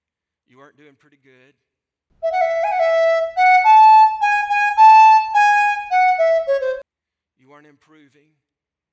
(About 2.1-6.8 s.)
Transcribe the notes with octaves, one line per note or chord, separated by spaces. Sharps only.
E5
F#5
E5
G#5
F#5
E5
F#5
A5
G#5
G#5
A5
G#5
F#5
E5
C#5
C5